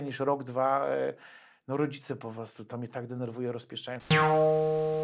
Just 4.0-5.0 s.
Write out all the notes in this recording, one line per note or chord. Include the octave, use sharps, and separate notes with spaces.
D#3